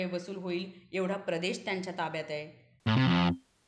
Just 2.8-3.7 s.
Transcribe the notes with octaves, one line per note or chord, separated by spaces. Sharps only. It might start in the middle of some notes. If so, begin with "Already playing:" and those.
A2
C3
F2